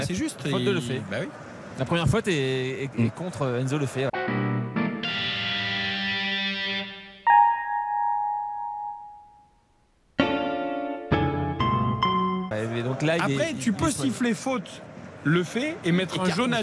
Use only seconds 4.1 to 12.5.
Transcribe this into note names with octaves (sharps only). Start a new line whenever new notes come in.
F#4 C5 E5 F#5
B2 G3 A#3 D4 E4
E3 G#3 A#3 E4 A4 D5
G3 F5
G#5 A#5
C#4 D4 F4 A4
F2 C#3 D4 E4 A4 G#5
C#2 G2 B2 A3 C6
F#3 C6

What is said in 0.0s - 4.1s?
C'est juste. Faute de Il- Le Fait. Bah oui. La première faute est, est- est contre Enzo Lefebvre.